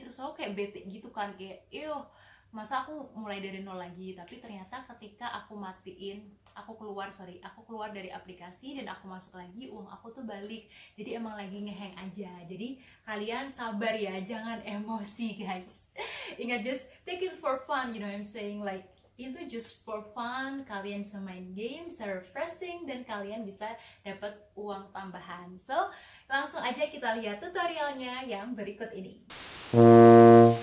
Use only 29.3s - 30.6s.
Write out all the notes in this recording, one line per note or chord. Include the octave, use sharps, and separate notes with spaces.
A#2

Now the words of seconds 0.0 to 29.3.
Terus aku kayak bete gitu kan kayak iyo masa aku mulai dari nol lagi tapi ternyata ketika aku matiin aku keluar sorry aku keluar dari aplikasi dan aku masuk lagi uang aku tuh balik. Jadi emang lagi ngeheng aja. Jadi kalian sabar ya jangan emosi guys. Ingat just take it for fun you know I'm saying? Like itu just for fun kalian bisa main game bisa refreshing dan kalian bisa dapat uang tambahan. So langsung aja kita lihat tutorialnya yang berikut ini.